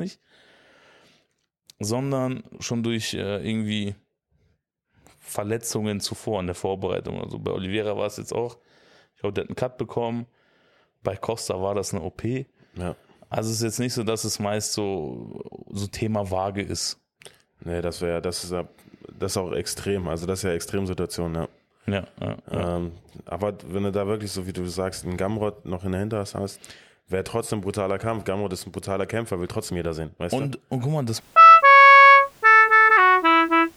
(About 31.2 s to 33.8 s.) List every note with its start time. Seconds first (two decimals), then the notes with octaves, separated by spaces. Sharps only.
31.37 E5
31.64 C#5
32.44 A4
32.70 A4
32.90 A4
32.98 F#4
33.24 E4
33.50 E4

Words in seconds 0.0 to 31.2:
nicht, sondern schon durch äh, irgendwie Verletzungen zuvor in der Vorbereitung. Also bei Oliveira war es jetzt auch, ich glaube, der hat einen Cut bekommen, bei Costa war das eine OP. ja. Also es ist jetzt nicht so, dass es meist so, so Thema Waage ist. Nee, das wäre, das ist ja, das ist auch extrem. Also das ist ja Extremsituation, ja. Ja, ja, ja. Ähm, aber wenn du da wirklich, so wie du sagst, einen Gamrot noch in der Hinterhand hast, wäre trotzdem ein brutaler Kampf. Gamrot ist ein brutaler Kämpfer, will trotzdem jeder sehen, weißt Und, und guck mal, das